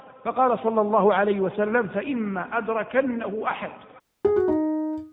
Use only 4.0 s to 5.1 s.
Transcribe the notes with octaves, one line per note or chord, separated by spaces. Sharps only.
G#4
F#4
D#4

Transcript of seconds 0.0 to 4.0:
فقال صلى الله عليه وسلم فإما أدركنه أحد